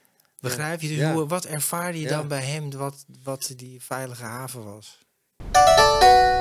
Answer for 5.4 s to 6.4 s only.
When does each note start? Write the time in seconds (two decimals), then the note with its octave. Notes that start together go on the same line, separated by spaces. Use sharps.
5.55 D5 F#5
5.67 E5
5.78 A4 D5
6.01 F#4 B4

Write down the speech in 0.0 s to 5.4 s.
Begrijp je? Dus hoe, wat ervaarde je dan bij hem wat, wat die veilige haven was?